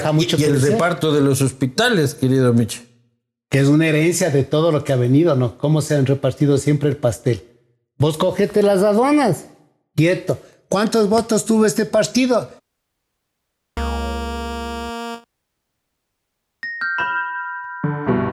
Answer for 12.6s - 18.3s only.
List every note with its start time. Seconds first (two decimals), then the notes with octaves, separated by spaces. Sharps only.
13.77 C#2 A#3
16.63 A#6
16.81 F6 G6
16.98 B5 F6 G6 E7
17.84 D3
18.07 C2 G2 B2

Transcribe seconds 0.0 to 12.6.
y el reparto de los hospitales, querido Micho. Que es una herencia de todo lo que ha venido, ¿no? Cómo se han repartido siempre el pastel. Vos cogete las aduanas, quieto. ¿Cuántos votos tuvo este partido?